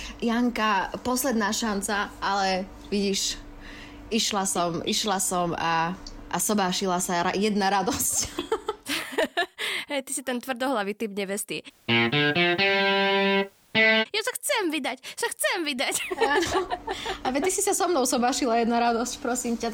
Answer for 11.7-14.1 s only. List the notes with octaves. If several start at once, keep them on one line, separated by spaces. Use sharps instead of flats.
A#2
D3
F3
G3
A3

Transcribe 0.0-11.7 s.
Janka, posledná šanca, ale vidíš, išla som, išla som a, a sobášila sa jedna radosť. Hej, ty si ten tvrdohlavý typ nevesty.